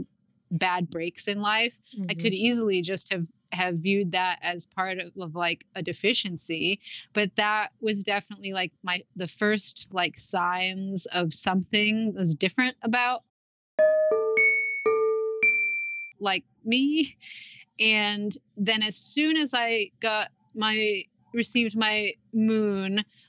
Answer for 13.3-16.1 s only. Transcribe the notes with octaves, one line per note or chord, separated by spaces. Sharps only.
D#5
A4
C#7
A4
D7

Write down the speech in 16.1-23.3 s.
like me and then as soon as i got my received my moon